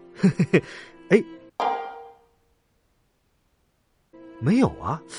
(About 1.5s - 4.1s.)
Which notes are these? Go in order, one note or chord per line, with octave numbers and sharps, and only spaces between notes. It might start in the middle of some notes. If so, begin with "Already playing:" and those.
A#4 F5 G5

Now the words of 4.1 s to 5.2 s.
没有啊。